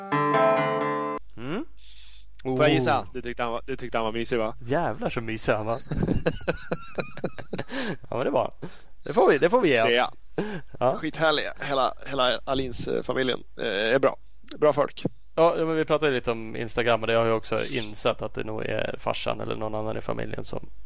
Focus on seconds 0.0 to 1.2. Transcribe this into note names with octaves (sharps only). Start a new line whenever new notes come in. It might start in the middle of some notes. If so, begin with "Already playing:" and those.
Already playing: G3
D3
E2 A3 C4
D3
D3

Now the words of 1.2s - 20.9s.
Mm. Får jag gissa? Du tyckte han var, du tyckte han var mysig va? Jävlar så mysig han var. ja men det var Det får vi, det får vi ge Det är honom. han. Ja. Skithärlig. Hela, hela Alins eh, familjen eh, är bra. Bra folk. Ja, men vi pratade lite om Instagram och det har jag också insett att det nog är farsan eller någon annan i familjen som